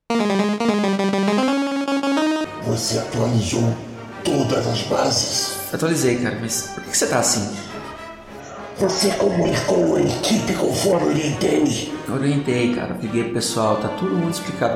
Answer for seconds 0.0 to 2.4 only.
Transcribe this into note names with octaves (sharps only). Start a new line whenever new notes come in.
A#3
G#3
G3
G#3
A#3
G#3
G3
G3
G3
G#3
C4
C#4
C#4
C#4
D#4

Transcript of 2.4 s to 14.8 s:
Você atualizou todas as bases? Atualizei, cara, mas por que você tá assim? Você comunicou a equipe conforme orientei? Eu orientei, cara, liguei pro pessoal, tá tudo muito explicado.